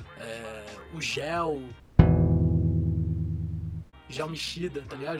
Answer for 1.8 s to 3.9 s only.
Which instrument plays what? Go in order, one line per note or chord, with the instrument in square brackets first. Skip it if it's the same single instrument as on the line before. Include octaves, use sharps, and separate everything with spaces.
[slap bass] G#1 E2 B2 E3